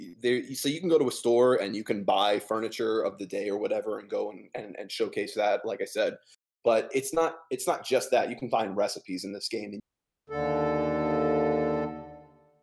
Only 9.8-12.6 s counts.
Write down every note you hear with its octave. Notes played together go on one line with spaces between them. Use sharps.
D#2 D3 A4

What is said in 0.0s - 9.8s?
there, so you can go to a store and you can buy furniture of the day or whatever, and go and, and, and showcase that. Like I said, but it's not it's not just that you can find recipes in this game and